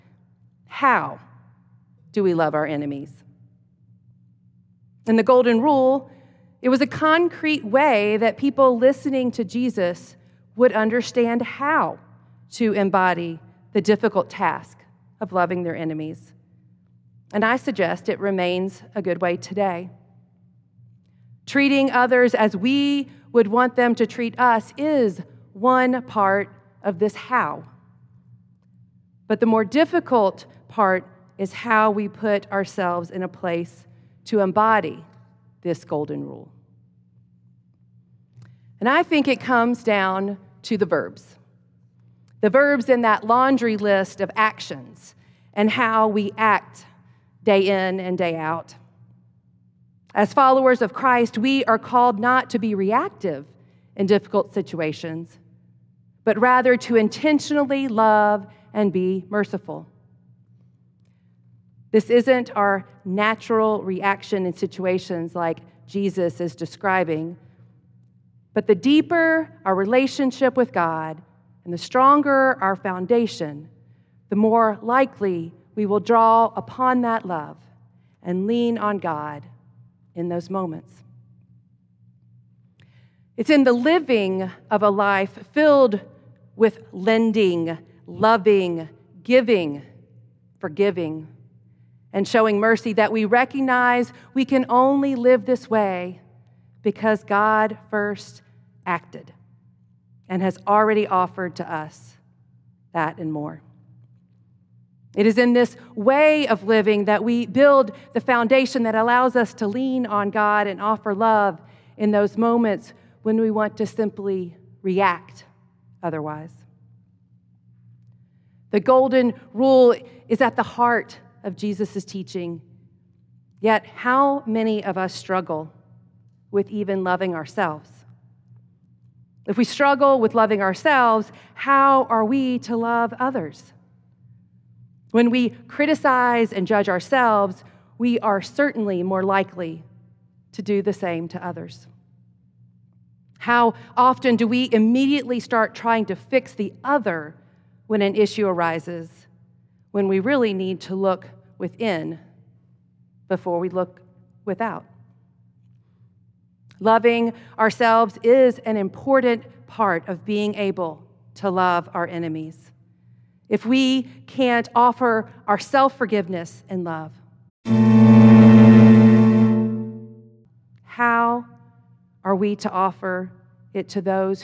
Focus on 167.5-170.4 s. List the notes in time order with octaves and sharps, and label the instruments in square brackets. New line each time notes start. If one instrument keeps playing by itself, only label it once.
[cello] A#2 A3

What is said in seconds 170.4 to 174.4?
how are we to offer it to those